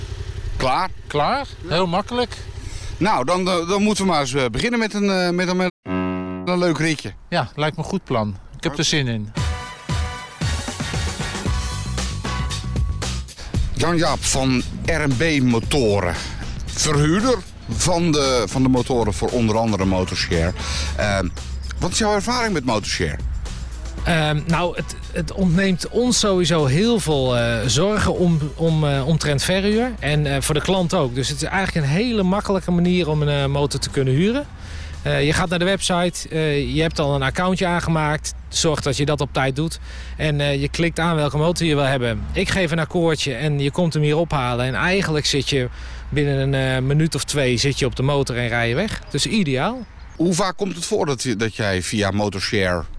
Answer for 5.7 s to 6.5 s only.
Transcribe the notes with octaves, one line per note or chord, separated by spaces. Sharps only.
F#2